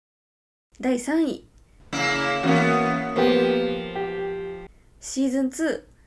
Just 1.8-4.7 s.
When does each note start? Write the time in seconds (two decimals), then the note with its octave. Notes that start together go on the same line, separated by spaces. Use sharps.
1.93 C#3 A#3 E4
2.43 E3 A#3 B3 C#4 F#4
3.16 F3 A#3 B3 G4
3.95 G4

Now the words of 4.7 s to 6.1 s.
シーズン2、